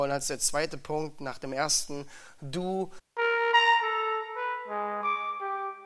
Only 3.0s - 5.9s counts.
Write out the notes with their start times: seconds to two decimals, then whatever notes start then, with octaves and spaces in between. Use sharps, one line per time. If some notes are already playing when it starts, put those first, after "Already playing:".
3.17 A#4
3.53 A#5
3.82 A4
4.36 B4
4.68 G#3
5.03 D6
5.41 G4